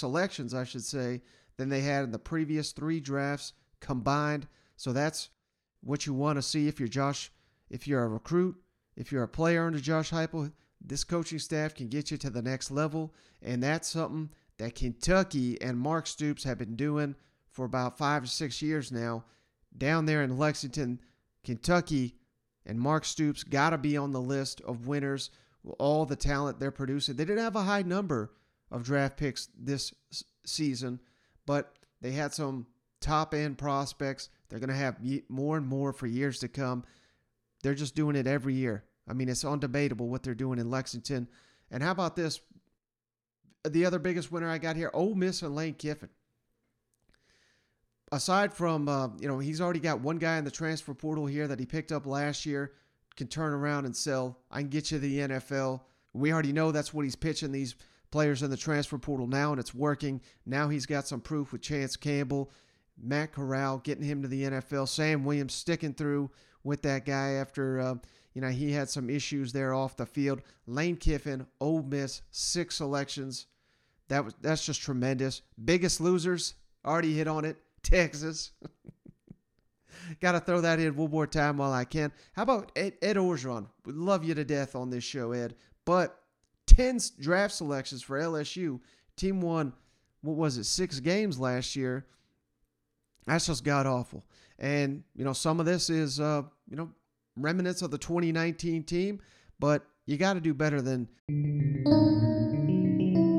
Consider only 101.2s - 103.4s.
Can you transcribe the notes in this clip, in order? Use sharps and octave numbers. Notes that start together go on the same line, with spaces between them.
D3
D3
C3
C3
D4
A2 D#4
A2
A#2
A#2
D3
F#3
C#3
F#3
C3 E4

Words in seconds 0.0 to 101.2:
selections, I should say, than they had in the previous three drafts combined. So that's what you want to see if you're Josh, if you're a recruit, if you're a player under Josh Heupel. This coaching staff can get you to the next level, and that's something that Kentucky and Mark Stoops have been doing for about five or six years now. Down there in Lexington, Kentucky, and Mark Stoops got to be on the list of winners. With all the talent they're producing. They didn't have a high number of draft picks this season, but they had some top end prospects. They're going to have more and more for years to come. They're just doing it every year. I mean, it's undebatable what they're doing in Lexington. And how about this? The other biggest winner I got here, Ole Miss and Lane Kiffin. Aside from, uh, you know, he's already got one guy in the transfer portal here that he picked up last year, can turn around and sell. I can get you the NFL. We already know that's what he's pitching these players in the transfer portal now, and it's working. Now he's got some proof with Chance Campbell, Matt Corral getting him to the NFL, Sam Williams sticking through with that guy after uh, you know he had some issues there off the field. Lane Kiffin, Ole Miss, six selections. That was that's just tremendous. Biggest losers already hit on it. Texas. Got to throw that in one more time while I can. How about Ed, Ed Orgeron? We love you to death on this show, Ed. But 10 draft selections for LSU. Team won, what was it, six games last year. That's just god awful. And, you know, some of this is, uh, you know, remnants of the 2019 team, but you got to do better than